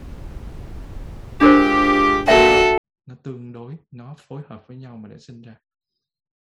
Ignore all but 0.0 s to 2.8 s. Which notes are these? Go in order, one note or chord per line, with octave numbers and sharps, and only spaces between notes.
G#3 D4 F4 G4 A#4 C5
A#2 F#4 A4 E5 G5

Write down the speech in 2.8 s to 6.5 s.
nó tương đối, nó phối hợp với nhau mà để sinh ra.